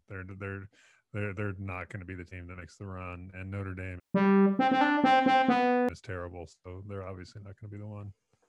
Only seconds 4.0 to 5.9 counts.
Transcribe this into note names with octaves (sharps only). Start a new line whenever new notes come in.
G3
C4
C4
D4
C4
C4
B3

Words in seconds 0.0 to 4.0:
They're they're they're they're not going to be the team that makes the run, and Notre Dame